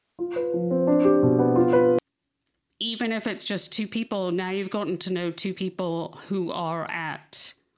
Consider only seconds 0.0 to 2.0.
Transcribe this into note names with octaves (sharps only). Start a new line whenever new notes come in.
F4
B4
F3
C4
D4
G4
B2
B3
F4
B4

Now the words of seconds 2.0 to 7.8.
even if it's just two people, now you've gotten to know two people who are at